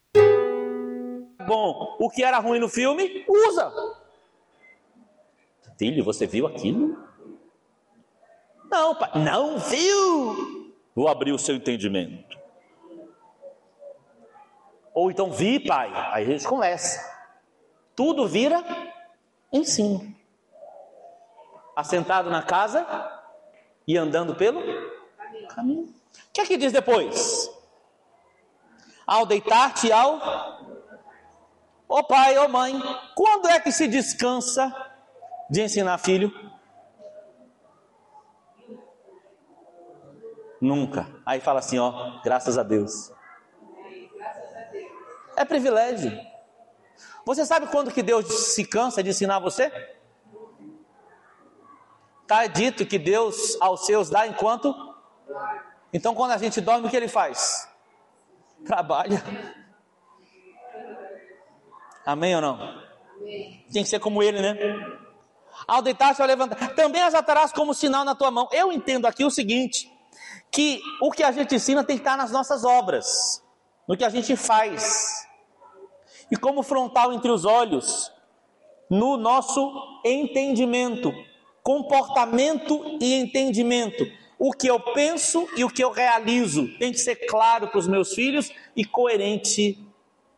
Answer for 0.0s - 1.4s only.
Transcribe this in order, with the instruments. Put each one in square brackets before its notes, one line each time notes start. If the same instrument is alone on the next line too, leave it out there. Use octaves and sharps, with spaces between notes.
[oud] B3 G4 G#4